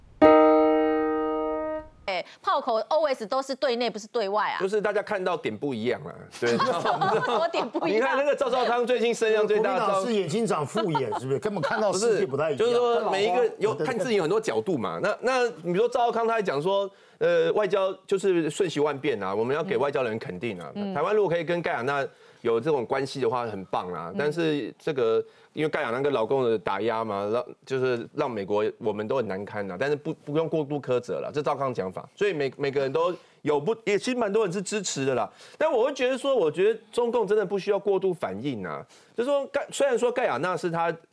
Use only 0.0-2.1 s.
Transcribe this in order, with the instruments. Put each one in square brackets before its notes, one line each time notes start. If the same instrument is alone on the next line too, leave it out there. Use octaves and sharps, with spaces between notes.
[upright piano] D#4 [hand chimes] A#4 G5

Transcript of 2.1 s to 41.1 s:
哎，炮口 always 都是对内，不是对外啊？就是大家看到点不一样啊，对，我点不一样。你看那个赵少康最近声量最大，的是眼睛长副。眼是不是 根本看到世界不太一样？就是说每一个有看自己有很多角度嘛。那那你比如说赵少康他还讲说，呃，外交就是瞬息万变啊，我们要给外交人肯定啊。台湾如果可以跟盖亚那有这种关系的话很棒啦。但是这个因为盖亚那个老公的打压嘛，让就是让美国我们都很难堪呐。但是不不用过度苛责了，这赵康讲法，所以每每个人都有不也其实蛮多人是支持的啦。但我会觉得说，我觉得中共真的不需要过度反应啊，就是说盖虽然说盖亚那是他。